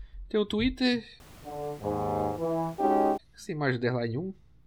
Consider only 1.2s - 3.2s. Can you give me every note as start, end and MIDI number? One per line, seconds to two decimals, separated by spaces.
1.44 1.73 50
1.80 2.32 39
1.80 2.32 44
2.38 2.68 52
2.79 3.12 56
2.79 3.12 61
2.79 3.12 63
2.79 3.12 66
2.79 3.12 67